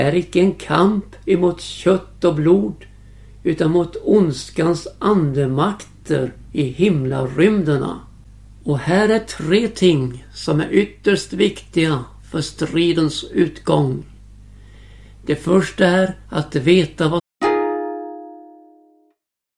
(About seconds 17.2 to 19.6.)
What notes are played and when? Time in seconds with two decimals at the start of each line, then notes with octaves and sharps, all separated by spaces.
17.41 D#4 F4 G#4 A#4